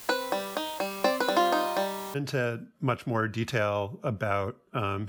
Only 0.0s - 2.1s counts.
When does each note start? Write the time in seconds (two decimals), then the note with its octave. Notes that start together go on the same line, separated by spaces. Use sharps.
0.09 C4 B4
0.32 G3
0.57 D#4
0.80 G3
1.04 C4 D5
1.20 B4
1.28 G3
1.37 F4
1.52 D#4
1.77 G3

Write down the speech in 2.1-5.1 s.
into much more detail about um,